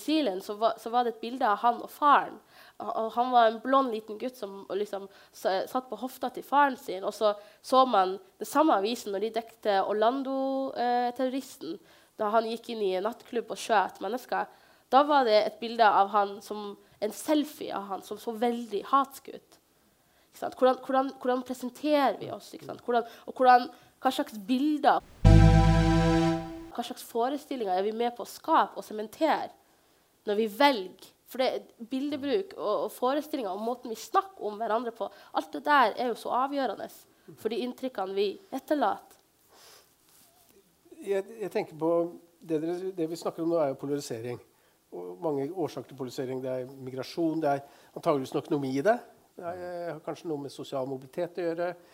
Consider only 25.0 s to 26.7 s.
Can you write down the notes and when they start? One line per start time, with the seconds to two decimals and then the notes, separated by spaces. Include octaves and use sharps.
25.25 G#1 E3 E4 G5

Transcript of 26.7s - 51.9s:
hva slags forestillinger er vi med på å skape og sementere når vi velger? For det, bildebruk og, og forestillinger og måten vi snakker om hverandre på, alt det der er jo så avgjørende for de inntrykkene vi etterlater. jeg, jeg tenker på det, dere, det vi snakker om nå, er jo polarisering. Og mange årsaker til polarisering. Det er migrasjon, det er antageligvis noe økonomi i det. Det er, eh, har kanskje noe med sosial mobilitet å gjøre.